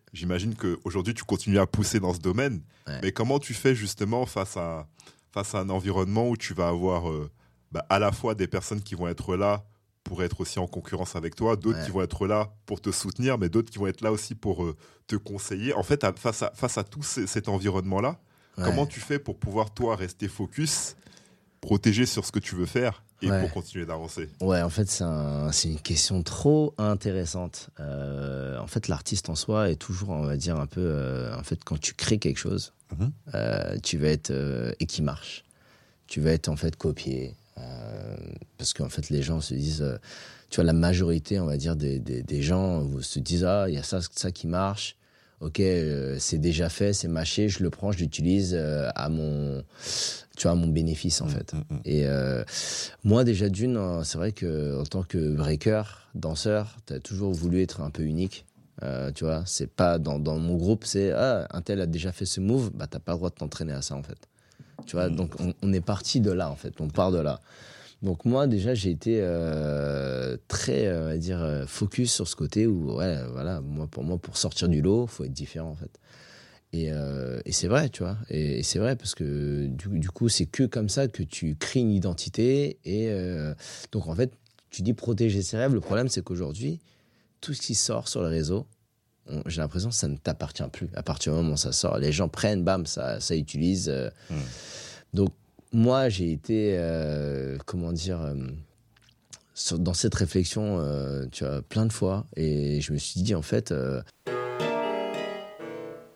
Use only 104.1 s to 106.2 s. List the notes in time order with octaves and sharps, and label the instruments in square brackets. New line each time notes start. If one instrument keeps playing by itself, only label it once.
[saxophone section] B2 [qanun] G#4
[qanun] A#3 D4 E5
[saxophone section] G3 G#4
[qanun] D#5 B5
[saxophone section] A#2 D3 E3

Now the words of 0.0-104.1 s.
J'imagine qu'aujourd'hui, tu continues à pousser dans ce domaine. Mais comment tu fais justement face à, face à un environnement où tu vas avoir euh, bah, à la fois des personnes qui vont être là pour être aussi en concurrence avec toi, d'autres qui vont être là pour te soutenir, mais d'autres qui vont être là aussi pour euh, te conseiller. En fait, face, à, face à tout cet environnement-là, comment tu fais pour pouvoir, toi, rester focus protéger sur ce que tu veux faire et pour continuer d'avancer Ouais, en fait, c'est un, une question trop intéressante. Euh, en fait, l'artiste en soi est toujours, on va dire, un peu. Euh, en fait, quand tu crées quelque chose, mhm. euh, tu vas être. et qui marche. Tu vas être, en fait, copié. parce qu'en fait, les gens se disent. tu vois, la majorité, on va dire, des, des, des gens se disent Ah, il y a ça, ça qui marche ok, euh, c'est déjà fait, c'est mâché, je le prends, je l'utilise euh, à mon, tu vois, à mon bénéfice en mm, fait. Mm, mm. Et euh, moi déjà d'une, hein, c'est vrai que en tant que breaker, danseur, t'as toujours voulu être un peu unique. tu vois, c'est pas dans, dans mon groupe, c'est ah un tel a déjà fait ce move, bah t'as pas le droit de t'entraîner à ça en fait. Tu vois, donc on, on est parti de là en fait, on part de là. Donc moi déjà j'ai été euh, très euh, on va dire euh, focus sur ce côté où ouais voilà moi pour moi pour sortir du lot faut être différent en fait. Et, euh, et c'est vrai tu vois. Et, c'est vrai parce que du, du coup c'est que comme ça que tu crées une identité et euh, donc en fait tu dis protéger ses rêves. Le problème c'est qu'aujourd'hui tout ce qui sort sur le réseau j'ai l'impression que ça ne t'appartient plus. À partir du moment où ça sort les gens prennent bam ça ça utilise mmh. donc moi, j'ai été, euh, comment dire, euh, dans cette réflexion, euh, tu vois, plein de fois, et je me suis dit, en fait,